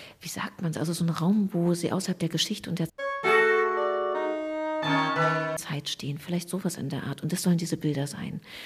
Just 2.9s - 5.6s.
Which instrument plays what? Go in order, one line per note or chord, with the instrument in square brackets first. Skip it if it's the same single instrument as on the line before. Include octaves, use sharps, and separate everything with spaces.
[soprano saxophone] C#5
[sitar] A3 F#4 G#4 [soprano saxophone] A4
[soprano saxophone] D5
D#4
[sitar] E2 D#3 C#4 [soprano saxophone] A5
[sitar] D#3 [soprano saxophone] B4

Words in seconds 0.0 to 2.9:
wie sagt man es, also so ein Raum, wo sie außerhalb der Geschichte und der